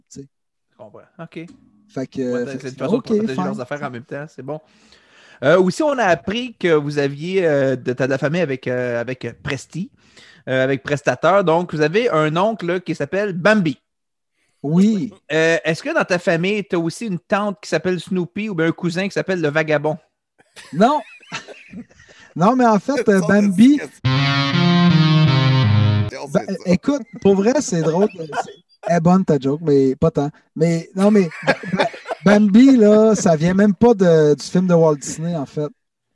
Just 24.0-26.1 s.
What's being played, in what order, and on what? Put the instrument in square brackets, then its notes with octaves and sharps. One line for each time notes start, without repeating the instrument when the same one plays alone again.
[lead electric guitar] C3
C#3
F3
D#3
C3
G#2